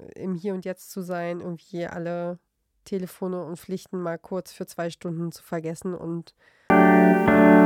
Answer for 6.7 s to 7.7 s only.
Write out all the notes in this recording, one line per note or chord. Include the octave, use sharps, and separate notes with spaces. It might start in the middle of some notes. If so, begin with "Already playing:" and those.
Already playing: F#3 A3 D4 G4
F#3 A3 D4